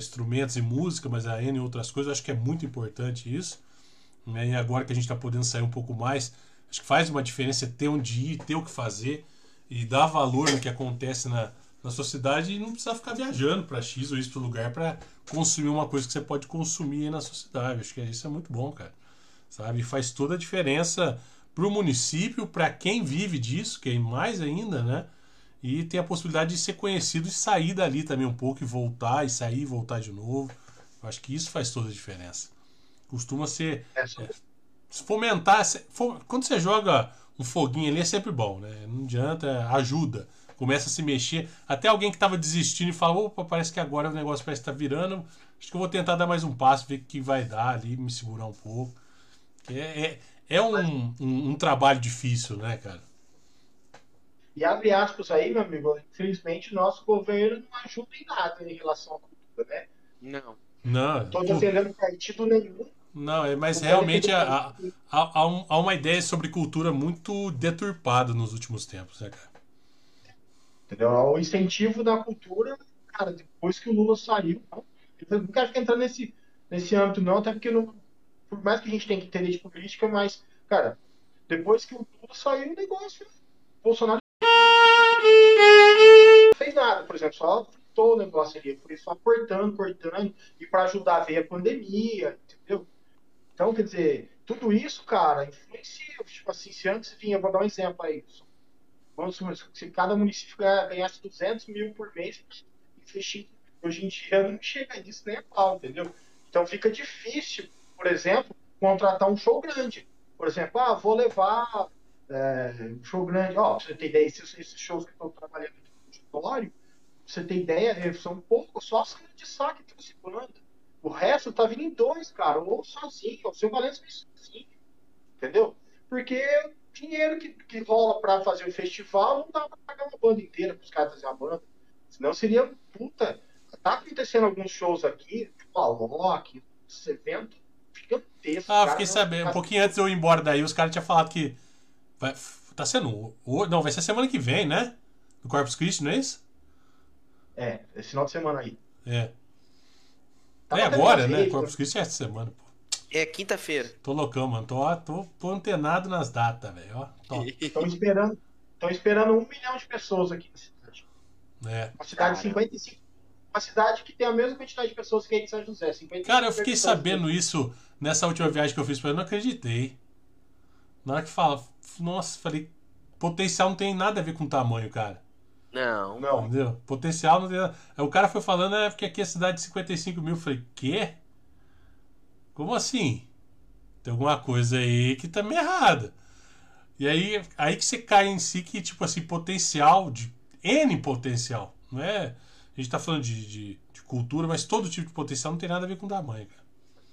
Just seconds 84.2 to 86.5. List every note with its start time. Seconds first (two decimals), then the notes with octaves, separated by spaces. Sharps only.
84.44 A#4
85.21 A4
85.59 G#4
85.98 A4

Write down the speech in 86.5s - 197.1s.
fez nada, por exemplo, só fritou o negócio ali, foi só cortando, cortando, e para ajudar a ver a pandemia, entendeu? Então, quer dizer, tudo isso, cara, influencia, tipo assim, se antes vinha, vou dar um exemplo aí, vamos se cada município ganha- ganhasse 200 mil por mês, hoje em dia não chega nisso nem a pau, entendeu? Então fica difícil, por exemplo, contratar um show grande. Por exemplo, ah, vou levar é, um show grande. Ó, pra você ter ideia, esses, esses shows que estão trabalhando aqui no auditório, pra você ter ideia, é, são poucos, só a cena de saque trouxe banda. O resto tá vindo em dois, cara, ou sozinho, ou o seu Valença vem sozinho, entendeu? Porque o dinheiro que, que rola pra fazer o festival não dá pra pagar uma banda inteira pros caras fazer a banda. Senão seria puta. Tá acontecendo alguns shows aqui, tipo a Loki, esse evento gigantesco. Ah, fiquei sabendo. Um pouquinho antes de eu ir embora daí, os caras tinham falado que. Vai, tá sendo. Não, vai ser semana que vem, né? Do Corpus Christi, não é isso? É, esse final de semana aí. É. Tá é agora, né? Corpus Christi é essa semana, pô. É quinta-feira. Tô loucão, mano. Tô, tô, tô antenado nas datas, velho. Estão esperando, estão esperando um milhão de pessoas aqui na cidade. É. Uma cidade de Caramba. 55. Uma cidade que tem a mesma quantidade de pessoas que a de São José. 55 Cara, eu fiquei sabendo isso nessa última viagem que eu fiz pra ele, eu não acreditei. Na hora que fala, nossa, falei, potencial não tem nada a ver com tamanho, cara. Não. Não, Entendeu? Potencial não tem nada. O cara foi falando, é porque aqui é cidade de 55 mil. Eu falei, quê? Como assim? Tem alguma coisa aí que tá meio errada. E aí, aí que você cai em si que, tipo assim, potencial, de N potencial. Não é. A gente tá falando de, de, de cultura, mas todo tipo de potencial não tem nada a ver com tamanho, cara.